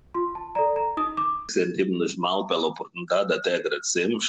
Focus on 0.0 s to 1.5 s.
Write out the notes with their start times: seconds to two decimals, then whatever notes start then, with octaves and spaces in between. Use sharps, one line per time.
0.14 F4 C6
0.35 A5
0.55 A4 D5 A#5
0.76 A#5
0.97 D#4 D#6
1.17 D6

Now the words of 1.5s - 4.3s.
sentimos-nos mal pela oportunidade, até agradecemos,